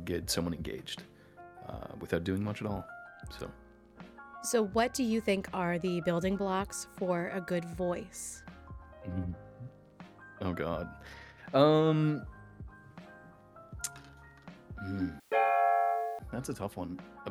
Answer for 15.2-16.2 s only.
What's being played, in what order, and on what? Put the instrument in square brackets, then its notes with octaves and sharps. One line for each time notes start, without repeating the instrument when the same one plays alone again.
[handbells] A4 C#5 F5 G5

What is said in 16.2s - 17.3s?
that's a tough one. Uh,